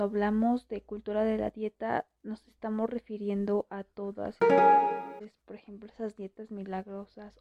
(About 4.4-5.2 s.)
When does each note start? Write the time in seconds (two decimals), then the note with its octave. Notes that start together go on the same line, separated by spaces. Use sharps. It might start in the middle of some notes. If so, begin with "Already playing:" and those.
4.41 A#4
4.49 C#4
4.58 G#4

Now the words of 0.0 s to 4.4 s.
hablamos de cultura de la dieta, nos estamos refiriendo a todas,